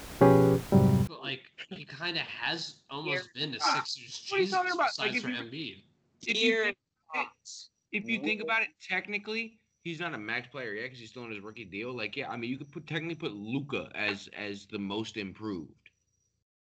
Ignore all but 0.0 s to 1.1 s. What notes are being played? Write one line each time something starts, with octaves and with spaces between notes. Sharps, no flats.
B2 F3 C#4 G4 G#4 B4
F2 G#2 C3 F#3 G3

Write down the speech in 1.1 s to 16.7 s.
But like he kind of has almost been to Ah, Sixers what are you Jesus talking about? Like, if for you- Embiid. If you Dear think, Fox. If you think about it, technically, he's not a max player yet because he's still on his rookie deal. Like, yeah, I mean, you could put technically put Luka as as the most improved.